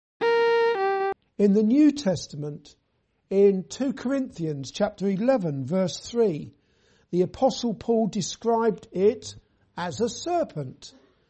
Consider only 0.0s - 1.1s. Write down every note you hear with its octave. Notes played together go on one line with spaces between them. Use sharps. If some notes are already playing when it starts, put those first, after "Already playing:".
A#4
G4